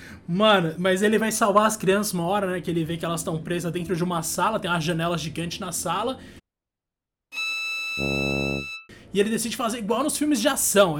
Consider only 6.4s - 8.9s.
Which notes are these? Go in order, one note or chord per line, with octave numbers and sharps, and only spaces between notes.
E6
C#2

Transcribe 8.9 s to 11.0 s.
E ele decide fazer igual nos filmes de ação.